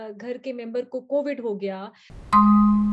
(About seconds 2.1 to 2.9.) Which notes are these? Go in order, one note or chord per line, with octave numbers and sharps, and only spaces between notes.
G#3 C6 D#6